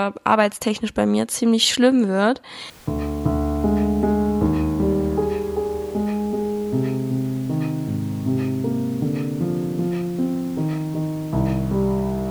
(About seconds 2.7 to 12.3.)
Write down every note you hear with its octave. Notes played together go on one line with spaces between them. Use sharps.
D2
D2
G#3
G#3
D#2
G3
G#4
G#4
G#3
G#3
C3
C3
D#3
G#2
C3
A#3
D3
F3
F3
C4
D#3
D#3
C2
G3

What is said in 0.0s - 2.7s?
äh, arbeitstechnisch bei mir ziemlich schlimm wird.